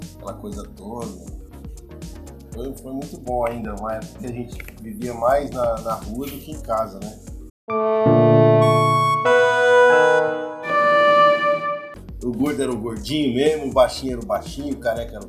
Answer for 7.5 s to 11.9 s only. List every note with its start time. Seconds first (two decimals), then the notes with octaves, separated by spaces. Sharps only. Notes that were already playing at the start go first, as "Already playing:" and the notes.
7.70 A3 D6
8.06 A#2 D3
8.61 C#6
9.25 B3 B4 E5
9.90 D#3 G#5 E6
10.66 D5